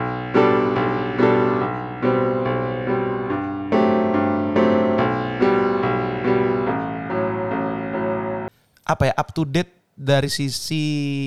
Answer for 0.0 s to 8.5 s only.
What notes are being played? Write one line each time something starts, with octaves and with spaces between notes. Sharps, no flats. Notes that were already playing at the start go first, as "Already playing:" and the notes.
Already playing: B1
B2 G3 D4 A4
B1
B2 G3 D4 A4
B1
B2 G3 C4
B1
B2 G3 C4
G2
F#3 A3 C4 G4
G2
F#3 A3 C4 G4
B1
B2 G3
B1
B2 G3
A1
A2 F#3
A1
A2 F#3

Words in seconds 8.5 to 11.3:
apa ya up to date dari sisi